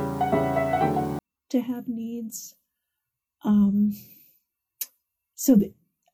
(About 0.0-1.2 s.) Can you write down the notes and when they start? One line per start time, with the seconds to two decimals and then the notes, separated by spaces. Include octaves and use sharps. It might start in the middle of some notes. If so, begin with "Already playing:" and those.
Already playing: E2 C#3 G3
0.21 F#5
0.32 E2 C#3 G3 E5
0.56 E5
0.73 F#5
0.81 E2 D3 F#3 A3 G5
0.96 F#5